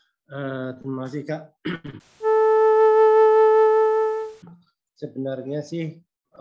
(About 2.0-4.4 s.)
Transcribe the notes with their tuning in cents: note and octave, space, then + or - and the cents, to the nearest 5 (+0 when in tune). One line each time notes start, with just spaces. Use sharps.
A4 -10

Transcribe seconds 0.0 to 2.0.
uh, terima kasih Kak.